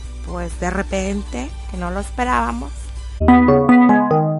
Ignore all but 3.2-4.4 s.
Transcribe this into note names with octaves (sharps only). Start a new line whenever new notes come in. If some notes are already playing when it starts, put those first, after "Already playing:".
Already playing: D#2
B3
C#3
B3
G#3
D#3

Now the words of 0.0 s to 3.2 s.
pues de repente, que no lo esperábamos,